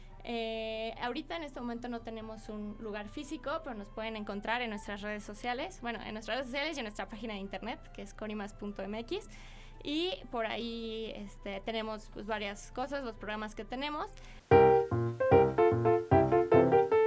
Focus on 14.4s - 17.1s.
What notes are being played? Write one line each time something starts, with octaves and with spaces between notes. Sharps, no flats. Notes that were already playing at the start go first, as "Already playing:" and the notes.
C2 G4 A#4
A#2
C5
C2 G4 A#4
F4 A4
A#2
F4 A4
C2 E4 G4
F4 A4
C3 E3 F4 A4
G4 A#4
A4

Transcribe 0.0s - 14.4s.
Eh, ahorita en este momento no tenemos un lugar físico, pero nos pueden encontrar en nuestras redes sociales, bueno, en nuestras redes sociales y en nuestra página de internet, que es corimas.mx. Y por ahí este, tenemos pues, varias cosas, los programas que tenemos.